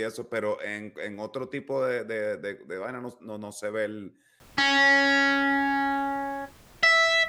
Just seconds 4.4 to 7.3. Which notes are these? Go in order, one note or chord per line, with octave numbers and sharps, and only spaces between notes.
C#4
E5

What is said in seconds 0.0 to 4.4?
eso, pero en, en otro tipo de, de, de vaina no, no, no se ve el,